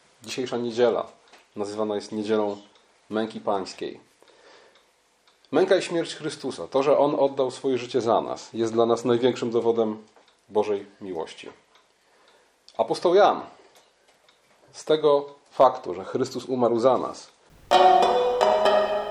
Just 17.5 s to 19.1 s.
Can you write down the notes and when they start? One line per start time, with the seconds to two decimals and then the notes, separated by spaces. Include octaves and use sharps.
17.71 F#3 F4 F#4
18.02 B4
18.41 G#3 B5
18.65 G#4 D#5 E5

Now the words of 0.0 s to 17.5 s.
Dzisiejsza niedziela nazywana jest niedzielą męki pańskiej. Męka i śmierć Chrystusa, to, że On oddał swoje życie za nas, jest dla nas największym dowodem Bożej miłości. Apostoł Jan z tego faktu, że Chrystus umarł za nas,